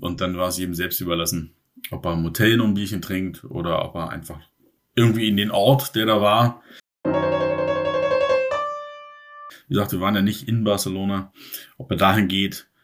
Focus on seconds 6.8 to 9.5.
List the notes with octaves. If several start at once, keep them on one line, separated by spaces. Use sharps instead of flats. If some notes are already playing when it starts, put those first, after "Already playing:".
F#2 D#3 C5
C#5
C5
C#5
C5
C#5
C5
C#5
C5
C#5
C5
C#5
C5
C#5
C5
D5